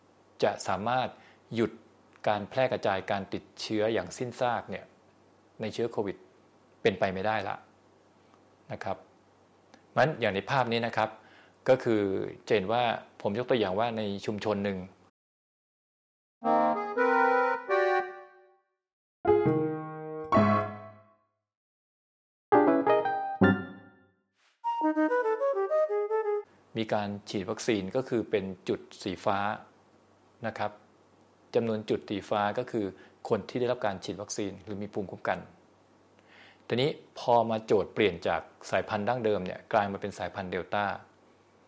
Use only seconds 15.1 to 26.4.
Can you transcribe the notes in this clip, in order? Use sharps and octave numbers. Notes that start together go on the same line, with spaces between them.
D#3 A#3 C4
G#4
C4 A#4 B4
F#4 G4 D5 G5
F4 G#4
D#3
G#2 E5 C#6
D4 F4 G4 G#4
C#4 E4 B4
G#4 A#4 D#5
G5
G2 F#3 C4 G4 F6 A6
A#5
D#4
D#4
B4
A4
C#5
G4
D#5
G#4
A4
G#4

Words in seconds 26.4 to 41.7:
มีการฉีดวัคซีนก็คือเป็นจุดสีฟ้านะครับจำนวนจุดสีฟ้าก็คือคนที่ได้รับการฉีดวัคซีนหรือมีภูมิคุ้มกันทีนี้พอมาโจทย์เปลี่ยนจากสายพันธุ์ดั้งเดิมเนี่ยกลายมาเป็นสายพันธุ์เดลต้า